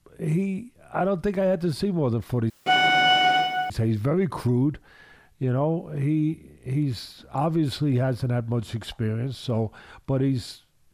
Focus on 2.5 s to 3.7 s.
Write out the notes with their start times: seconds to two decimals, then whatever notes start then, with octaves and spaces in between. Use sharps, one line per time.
2.68 F#5